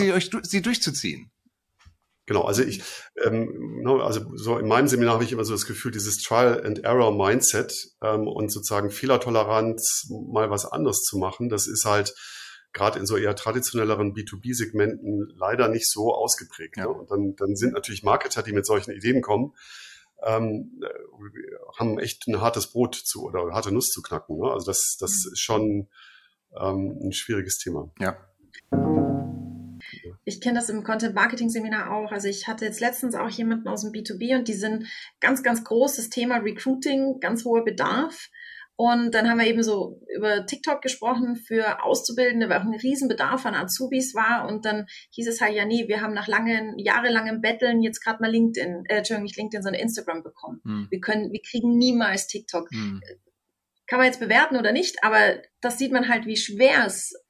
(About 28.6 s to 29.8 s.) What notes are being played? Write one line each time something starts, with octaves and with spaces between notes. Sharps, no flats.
G2 C#3 E3 G3 B3
D#3
C#3
C#3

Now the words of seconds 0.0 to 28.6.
sie, euch, sie durchzuziehen. Genau, also ich, ähm, ne, also so in meinem Seminar habe ich immer so das Gefühl, dieses Trial and Error Mindset ähm, und sozusagen Fehlertoleranz, mal was anderes zu machen, das ist halt gerade in so eher traditionelleren B2B-Segmenten leider nicht so ausgeprägt. Ja. Ne? Und dann, dann sind natürlich Marketer, die mit solchen Ideen kommen, ähm, haben echt ein hartes Brot zu oder harte Nuss zu knacken. Ne? Also das, das ist schon ähm, ein schwieriges Thema. Ja.